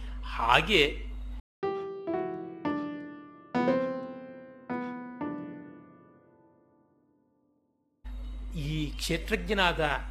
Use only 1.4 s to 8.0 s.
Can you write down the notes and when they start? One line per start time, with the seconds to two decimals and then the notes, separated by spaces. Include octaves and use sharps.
1.63 G4
2.07 E4
2.14 F#4
2.65 D4
3.55 B3
3.68 C4
4.70 B3
5.21 D4